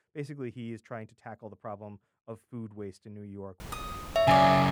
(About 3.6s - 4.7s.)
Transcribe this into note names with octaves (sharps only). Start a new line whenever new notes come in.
D#6
C#5 E5
F#2 C#3 D5 G#5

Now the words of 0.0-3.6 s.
Basically, he is trying to tackle the problem of food waste in New York.